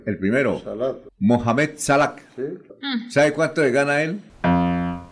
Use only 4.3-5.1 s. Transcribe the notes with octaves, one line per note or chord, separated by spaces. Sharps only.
F2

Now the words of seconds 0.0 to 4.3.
El primero. Mohamed Salak. Mm. ¿Sabe cuánto le gana él?